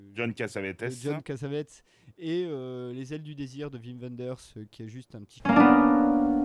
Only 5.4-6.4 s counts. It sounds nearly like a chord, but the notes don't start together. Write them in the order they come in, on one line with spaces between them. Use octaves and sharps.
C#4 A#3 A#4 D4 B3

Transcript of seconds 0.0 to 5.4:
John Cassavetes. John Cassavetes et euh, Les ailes du désir de Wim Wenders, euh, qui est juste un petit